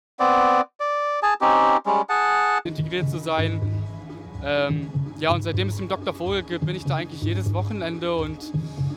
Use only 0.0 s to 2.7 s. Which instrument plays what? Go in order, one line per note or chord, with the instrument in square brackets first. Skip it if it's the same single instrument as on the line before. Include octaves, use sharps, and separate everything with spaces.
[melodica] B3 C4 D5
D5
G#4 G#5 A5
C4 C#4 D#4 G4
G3 G#3 C#4
G#4 F#5 A5